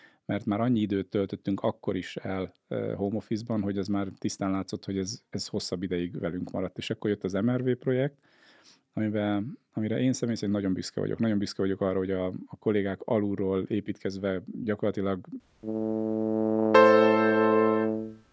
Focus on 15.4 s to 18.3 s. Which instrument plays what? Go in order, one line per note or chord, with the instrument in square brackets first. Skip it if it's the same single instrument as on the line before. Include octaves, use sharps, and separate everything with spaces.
[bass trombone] A2
[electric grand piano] A4 C5